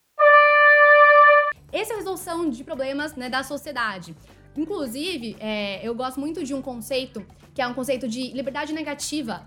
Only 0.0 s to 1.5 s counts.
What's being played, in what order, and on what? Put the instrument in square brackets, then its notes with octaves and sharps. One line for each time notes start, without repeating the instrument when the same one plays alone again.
[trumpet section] D5